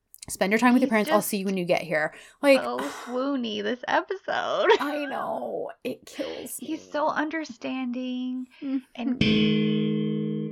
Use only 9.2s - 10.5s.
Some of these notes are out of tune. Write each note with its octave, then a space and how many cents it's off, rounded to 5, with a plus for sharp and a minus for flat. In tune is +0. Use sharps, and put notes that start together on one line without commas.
D#3 +10 G#3 +45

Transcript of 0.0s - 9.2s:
Spend your time with your parents. I'll see you when you get here. Like, so swoony this episode. I know. It kills me. He's so understanding and Mhm.